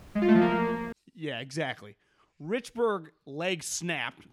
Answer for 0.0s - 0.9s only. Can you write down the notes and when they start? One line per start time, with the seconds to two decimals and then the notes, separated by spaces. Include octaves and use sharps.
0.15 G#3
0.22 F4
0.28 A3
0.35 F3
0.41 A#3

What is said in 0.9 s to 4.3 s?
Yeah, exactly. Richburg leg snapped.